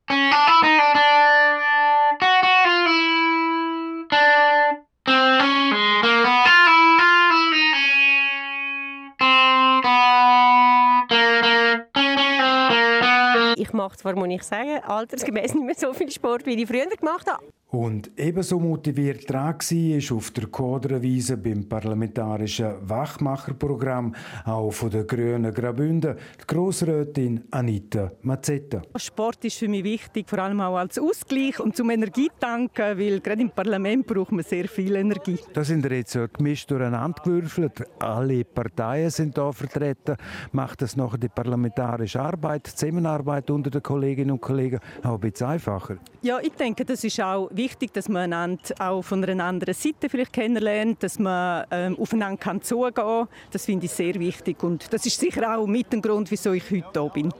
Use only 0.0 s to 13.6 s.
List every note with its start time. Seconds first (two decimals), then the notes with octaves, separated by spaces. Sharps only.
0.10 C#4
0.31 D4
0.47 E4
0.63 D#4
0.78 D4
0.95 D4
2.22 F#4
2.43 F#4
2.64 F4
2.86 E4
4.12 D4
5.08 C4
5.40 C#4
5.71 G#3
6.03 A#3
6.24 B3
6.45 F4
6.67 E4
6.99 F4
7.30 E4
7.52 D#4
7.73 C#4
9.21 C4
9.84 B3
11.11 A#3
11.43 A#3
11.96 C#4
12.17 C#4
12.39 C4
12.70 A#3
13.02 B3
13.34 A#3